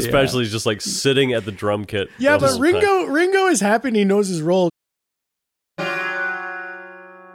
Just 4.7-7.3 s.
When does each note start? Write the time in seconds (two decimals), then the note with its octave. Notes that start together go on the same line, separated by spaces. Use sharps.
5.78 F#3 F4 G4